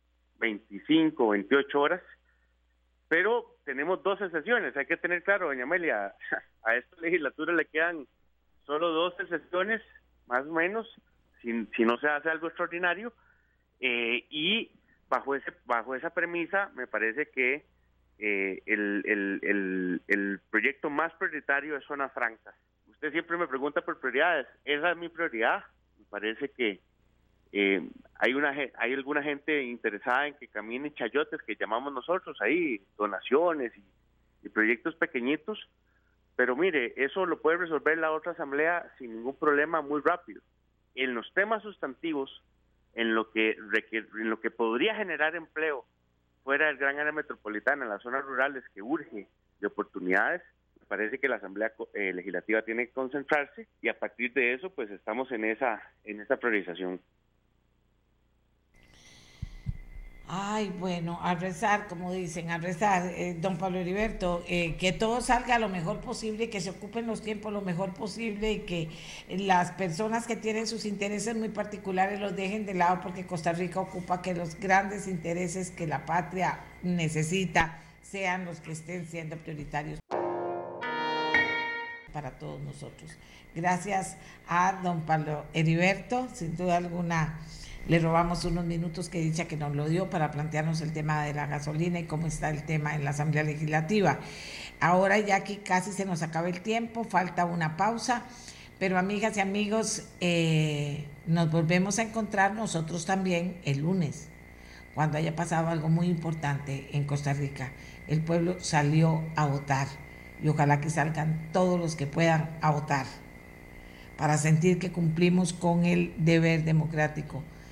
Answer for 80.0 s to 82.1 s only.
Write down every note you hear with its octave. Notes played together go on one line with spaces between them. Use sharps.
B1 F2 G#2 F4
F2 C3 D#3 B3 A#4
A#6 C#7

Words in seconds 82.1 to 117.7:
para todos nosotros. Gracias a don Pablo Heriberto, sin duda alguna le robamos unos minutos que dicha que nos lo dio para plantearnos el tema de la gasolina y cómo está el tema en la Asamblea Legislativa. Ahora ya aquí casi se nos acaba el tiempo, falta una pausa, pero amigas y amigos, eh, nos volvemos a encontrar nosotros también el lunes, cuando haya pasado algo muy importante en Costa Rica. El pueblo salió a votar y ojalá que salgan todos los que puedan a votar para sentir que cumplimos con el deber democrático